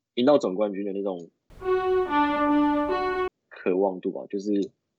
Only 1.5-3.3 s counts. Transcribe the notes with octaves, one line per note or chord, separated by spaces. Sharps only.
F#4
D4
D4
F#4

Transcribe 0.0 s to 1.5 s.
赢到总冠军的那种